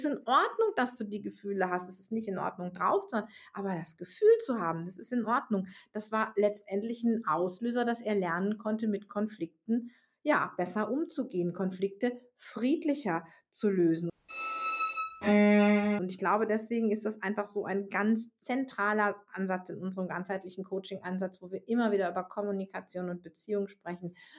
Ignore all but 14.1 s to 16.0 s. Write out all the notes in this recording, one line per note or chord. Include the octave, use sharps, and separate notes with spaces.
E6
G#3